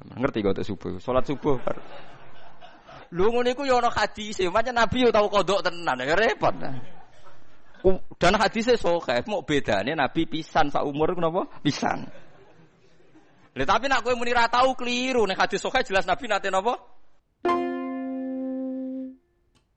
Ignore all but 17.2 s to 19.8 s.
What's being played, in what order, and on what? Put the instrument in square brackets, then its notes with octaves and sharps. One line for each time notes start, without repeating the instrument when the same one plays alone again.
[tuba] C4 [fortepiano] F4 C6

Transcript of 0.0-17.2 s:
ngerti kodok subuh, sholat subuh. Lu ngono iku ya ana hadis, macam Nabi yo tau kodok tenan, ya repot. Dan hadisnya sahih, mau bedanya Nabi pisan sak umur kenapa? Pisan. Lha tapi nak kowe muni ra tau keliru nek hadis sahih jelas Nabi nate napa?